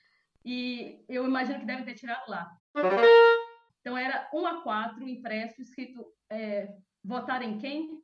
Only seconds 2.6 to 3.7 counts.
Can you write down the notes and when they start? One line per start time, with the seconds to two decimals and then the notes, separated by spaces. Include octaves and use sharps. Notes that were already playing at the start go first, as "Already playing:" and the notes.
2.77 D4
2.83 F#3
2.90 G3
2.96 A#3
3.03 A#4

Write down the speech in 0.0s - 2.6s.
E eu imagino que devem ter tirado lá.